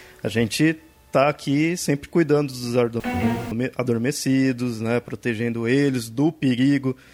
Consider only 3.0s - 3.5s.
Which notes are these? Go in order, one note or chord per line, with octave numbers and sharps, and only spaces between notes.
B3
F#2
A2 A#3
A#2